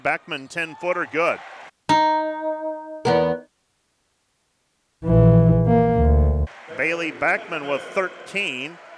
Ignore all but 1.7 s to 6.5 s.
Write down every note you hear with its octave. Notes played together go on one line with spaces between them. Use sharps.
D#4
E2 B3 A#4
A#1 E3
A#3
D2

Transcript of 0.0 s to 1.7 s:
Beckman 10 footer, good.